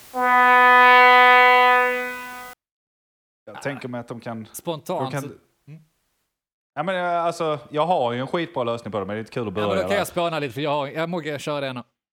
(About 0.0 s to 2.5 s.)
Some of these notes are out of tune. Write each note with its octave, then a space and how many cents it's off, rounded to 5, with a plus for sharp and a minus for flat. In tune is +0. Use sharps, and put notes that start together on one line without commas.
B3 +15